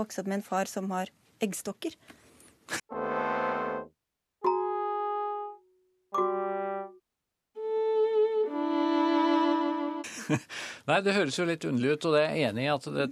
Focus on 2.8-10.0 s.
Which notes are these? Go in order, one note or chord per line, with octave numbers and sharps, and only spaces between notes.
D#2 A3 B3 C4 A4 C5
F#4 G#4 A#5
G3 F#4 D6
A4
D4 E4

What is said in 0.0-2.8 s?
vokse opp med en far som har eggstokker?